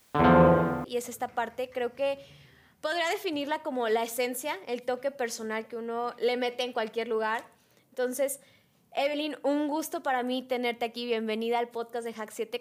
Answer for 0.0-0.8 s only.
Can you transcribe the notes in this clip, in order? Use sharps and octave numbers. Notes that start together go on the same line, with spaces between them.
E2 D3 F3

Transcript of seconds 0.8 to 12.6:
y es esta parte, creo que podría definirla como la esencia, el toque personal que uno le mete en cualquier lugar. Entonces, Evelyn, un gusto para mí tenerte aquí. Bienvenida al podcast de Hack 7.